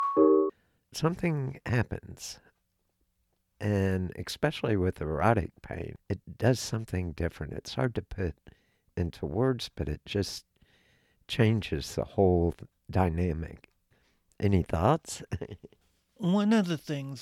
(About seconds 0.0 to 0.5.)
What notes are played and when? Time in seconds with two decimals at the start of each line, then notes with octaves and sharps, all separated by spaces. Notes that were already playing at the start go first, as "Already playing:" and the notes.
Already playing: C#6
0.17 D#4 G4 A#4 C#5